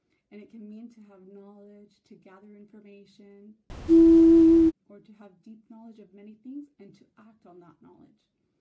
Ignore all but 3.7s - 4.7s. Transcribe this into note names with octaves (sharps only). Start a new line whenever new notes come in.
E4